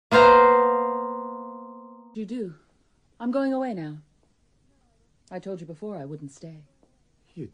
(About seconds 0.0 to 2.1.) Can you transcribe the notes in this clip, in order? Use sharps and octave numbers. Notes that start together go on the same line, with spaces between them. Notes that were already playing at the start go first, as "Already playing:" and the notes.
A#3 B3 C5 F5 A#5